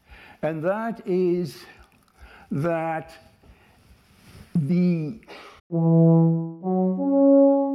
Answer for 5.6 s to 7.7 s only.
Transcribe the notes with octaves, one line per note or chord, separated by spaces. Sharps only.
E3
F#3
C#4